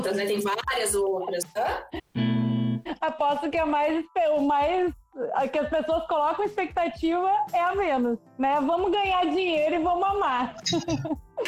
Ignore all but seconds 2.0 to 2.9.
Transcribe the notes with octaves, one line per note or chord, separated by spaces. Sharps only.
B2 A3 E4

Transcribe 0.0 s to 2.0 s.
outras, né? Tem várias outras. Hã?